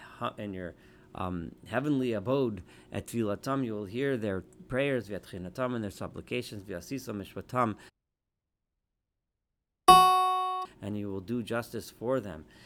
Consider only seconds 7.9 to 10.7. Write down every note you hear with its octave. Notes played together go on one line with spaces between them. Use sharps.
F#4